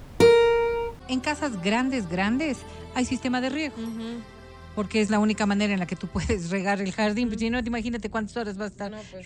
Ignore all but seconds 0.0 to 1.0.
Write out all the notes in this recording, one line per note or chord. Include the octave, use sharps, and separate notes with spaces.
A#4